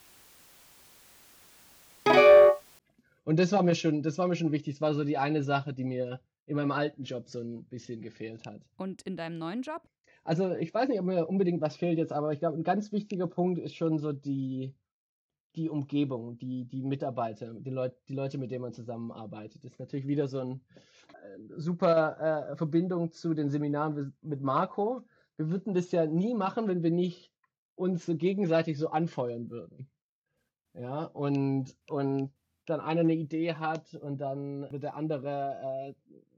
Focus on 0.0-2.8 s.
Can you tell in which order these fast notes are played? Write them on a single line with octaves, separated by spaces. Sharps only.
G#4 E4 F#4 D5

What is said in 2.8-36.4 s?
Und das war mir schon, das war mir schon wichtig. Das war so die eine Sache, die mir in meinem alten Job so ein bisschen gefehlt hat. Und in deinem neuen Job? Also ich weiß nicht, ob mir unbedingt was fehlt jetzt, aber ich glaube, ein ganz wichtiger Punkt ist schon so die, die Umgebung, die, die Mitarbeiter, die, Leut, die Leute, mit denen man zusammenarbeitet. Das ist natürlich wieder so eine äh, super äh, Verbindung zu den Seminaren mit Marco. Wir würden das ja nie machen, wenn wir nicht uns so gegenseitig so anfeuern würden. Ja, und, und dann einer eine Idee hat und dann wird der andere äh,